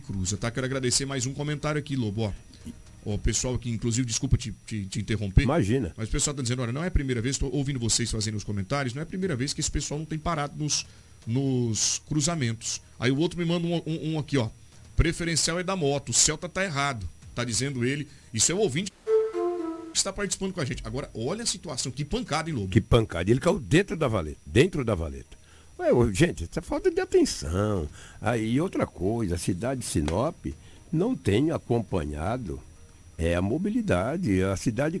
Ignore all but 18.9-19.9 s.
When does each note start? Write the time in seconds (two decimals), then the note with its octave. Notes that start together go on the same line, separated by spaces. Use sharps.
19.07 A4
19.33 F4
19.58 E4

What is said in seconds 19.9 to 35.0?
que está participando com a gente. Agora, olha a situação, que pancada, hein, Lobo? Que pancada. Ele caiu dentro da valeta. Dentro da valeta. Ué, gente, isso é falta de atenção. Aí outra coisa, a cidade de Sinop não tem acompanhado é, a mobilidade. A cidade